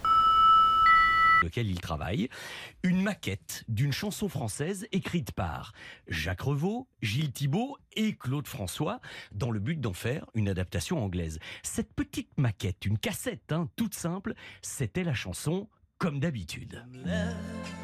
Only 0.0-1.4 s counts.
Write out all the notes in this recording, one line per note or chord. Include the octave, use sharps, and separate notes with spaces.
E6
B6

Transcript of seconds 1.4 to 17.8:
lequel il travaille, une maquette d'une chanson française écrite par Jacques Revaux, Gilles Thibault et Claude François, dans le but d'en faire une adaptation anglaise. Cette petite maquette, une cassette hein, toute simple, c'était la chanson Comme d'habitude.